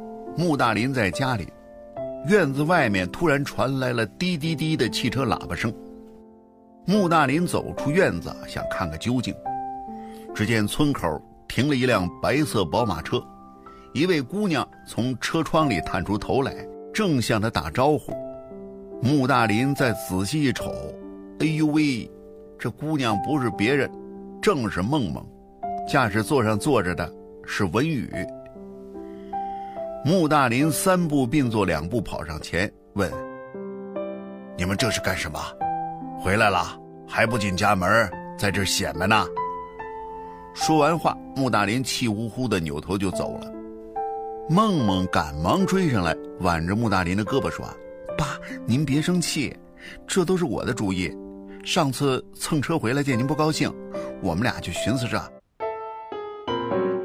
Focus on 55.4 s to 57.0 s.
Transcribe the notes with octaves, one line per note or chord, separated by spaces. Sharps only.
A4 E5
G#4
A#2 C4 A#4 B5 F#7
F#3 G3 C4 C#4 F#4 C#5